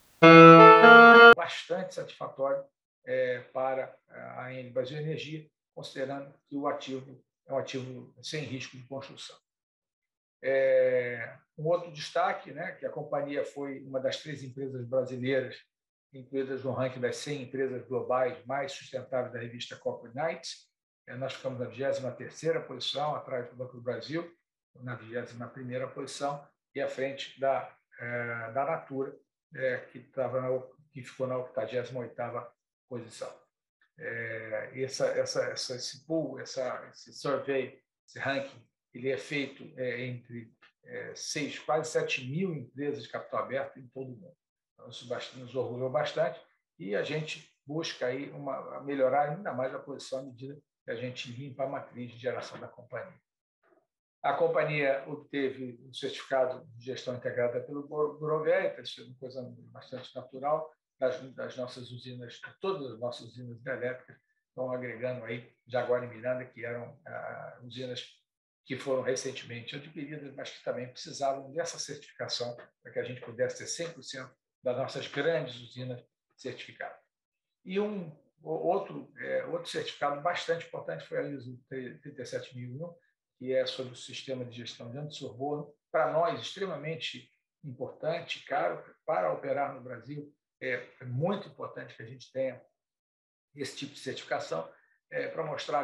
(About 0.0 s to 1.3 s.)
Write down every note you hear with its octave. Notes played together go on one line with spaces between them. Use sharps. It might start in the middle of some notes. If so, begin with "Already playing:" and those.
E3
A4
A#3
A#3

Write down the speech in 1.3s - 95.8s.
bastante satisfatório é, para a AN Brasil Energia, considerando que o ativo é um ativo sem risco de construção. É, um outro destaque, né, que a companhia foi uma das três empresas brasileiras incluídas no ranking das 100 empresas globais mais sustentáveis da revista Corporate Knights. É, nós ficamos na 23ª posição, atrás do Banco do Brasil, na 21 posição, e à frente da, da Natura, que, tava na, que ficou na 88 posição. essa, essa, essa, esse pool, essa, esse survey, esse ranking, ele é feito entre seis, quase 7 mil empresas de capital aberto em todo o mundo. Então, isso nos orgulhou bastante e a gente busca aí uma, melhorar ainda mais a posição à medida que a gente limpa a matriz de geração da companhia. A companhia obteve um certificado de gestão integrada pelo Bureau Veritas, uma coisa bastante natural, das, das, nossas usinas, todas as nossas usinas elétricas estão agregando aí Jaguar e Miranda, que eram ah, usinas que foram recentemente adquiridas, mas que também precisavam dessa certificação para que a gente pudesse ter 100% das nossas grandes usinas certificadas. E um outro, é, outro certificado bastante importante foi a ISO 37001, que é sobre o sistema de gestão de antissorborno, para nós extremamente importante, caro, para operar no Brasil. É muito importante que a gente tenha esse tipo de certificação é, para mostrar